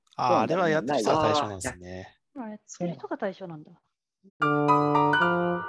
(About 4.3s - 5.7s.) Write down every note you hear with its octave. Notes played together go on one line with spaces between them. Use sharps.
D3 D6 F6
B5 D#6
A#5 D6
F#6
F3 D6 F6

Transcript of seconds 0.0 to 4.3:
ああ、あれはやってる人がない対象なんですね。あやってる人が対象なんだ。